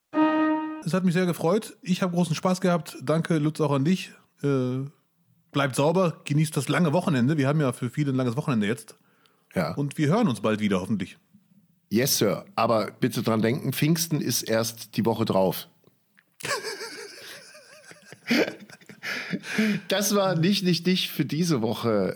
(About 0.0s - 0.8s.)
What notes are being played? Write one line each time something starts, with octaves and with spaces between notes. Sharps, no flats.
D#4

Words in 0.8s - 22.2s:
Es hat mich sehr gefreut. Ich habe großen Spaß gehabt. Danke, Lutz, auch an dich. Äh, bleibt sauber, genießt das lange Wochenende. Wir haben ja für viele ein langes Wochenende jetzt. Ja. Und wir hören uns bald wieder, hoffentlich. yes, Sir. Aber bitte dran denken, Pfingsten ist erst die Woche drauf. Das war nicht, nicht, nicht für diese Woche.